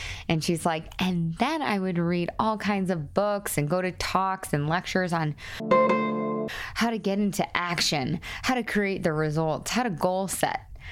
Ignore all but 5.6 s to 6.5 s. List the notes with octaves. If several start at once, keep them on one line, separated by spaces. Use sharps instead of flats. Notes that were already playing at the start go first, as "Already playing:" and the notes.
Already playing: D3 F3 A3
C5
C5